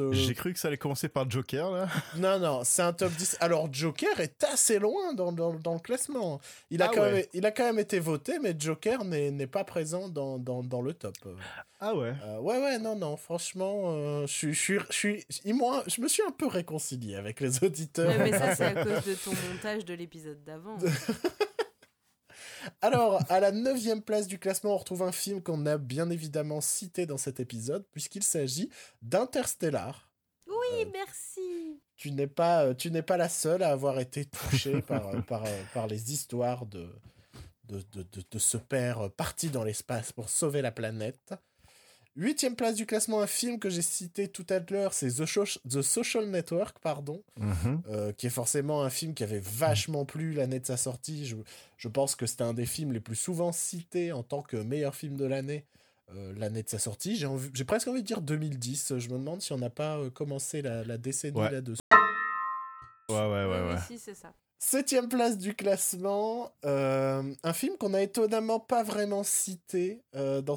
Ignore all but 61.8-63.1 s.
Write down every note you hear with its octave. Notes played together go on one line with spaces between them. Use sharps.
C6 D#6 E6 A6 A#6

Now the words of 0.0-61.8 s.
euh, J'ai cru que ça allait commencer par Joker, là. Non, non, c'est un top 10. Alors, Joker est assez loin dans, dans, dans le classement. Il a, Ah quand ouais. même, il a quand même été voté, mais Joker n'est n'est pas présent dans, dans, dans le top. Ah ouais Euh, ouais, ouais, non, non, franchement, euh, je suis, je suis, je me suis un peu réconcilié avec les auditeurs. Ouais, mais ça c'est à cause de ton montage de l'épisode d'avant. Alors, à la neuvième place du classement, on retrouve un film qu'on a bien évidemment cité dans cet épisode, puisqu'il s'agit d'Interstellar. Oui, merci. Tu n'es pas, euh, tu n'es pas la seule à avoir été touchée par, euh, par, euh, par les histoires de, de, de, de, de ce père parti dans l'espace pour sauver la planète. Huitième place du classement, un film que j'ai cité tout à l'heure, c'est The, Sho- The Social Network, pardon, Mhm. euh, qui est forcément un film qui avait vachement plu l'année de sa sortie. Je, je pense que c'était un des films les plus souvent cités en tant que meilleur film de l'année euh, l'année de sa sortie. J'ai presque envie de dire 2010. Je me demande si on n'a pas euh, commencé la, la décennie Ouais, là-dessus.